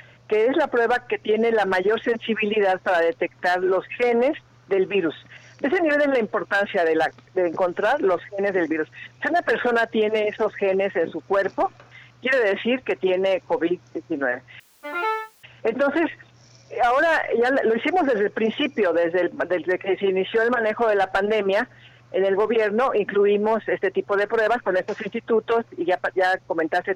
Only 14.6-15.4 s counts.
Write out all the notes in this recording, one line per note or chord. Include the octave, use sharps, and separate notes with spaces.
D4
F4
A4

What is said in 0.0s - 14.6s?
que es la prueba que tiene la mayor sensibilidad para detectar los genes del virus. Ese nivel es la importancia de, la, de encontrar los genes del virus. Si una persona tiene esos genes en su cuerpo, quiere decir que tiene COVID-19.